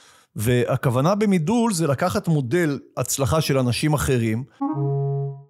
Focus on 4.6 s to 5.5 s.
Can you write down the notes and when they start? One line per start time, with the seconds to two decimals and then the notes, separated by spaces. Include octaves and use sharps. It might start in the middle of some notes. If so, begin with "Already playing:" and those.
4.61 C#4
4.68 D#4
4.74 C#3